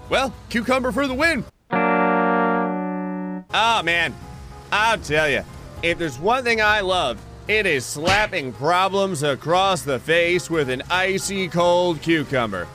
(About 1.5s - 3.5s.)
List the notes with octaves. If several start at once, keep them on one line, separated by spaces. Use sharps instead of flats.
F#3 A#3 D4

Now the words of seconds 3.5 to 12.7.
Ah, man, I'll tell you, if there's one thing I love, it is slapping problems across the face with an icy cold cucumber.